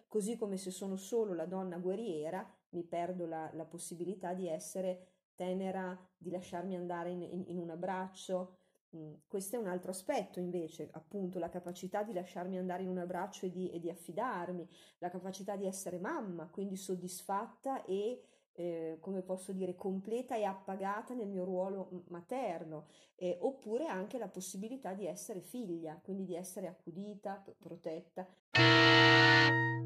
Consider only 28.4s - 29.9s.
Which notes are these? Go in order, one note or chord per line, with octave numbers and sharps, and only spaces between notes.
B2 D4 E4 F#4 A#4 A#5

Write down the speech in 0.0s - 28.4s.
così come se sono solo la donna guerriera mi perdo la, la possibilità di essere tenera, di lasciarmi andare in, in, in un abbraccio, Mm, questo è un altro aspetto invece, appunto la capacità di lasciarmi andare in un abbraccio e di, e di affidarmi, la capacità di essere mamma, quindi soddisfatta e, eh, come posso dire, completa e appagata nel mio ruolo materno, eh, oppure anche la possibilità di essere figlia, quindi di essere accudita, protetta,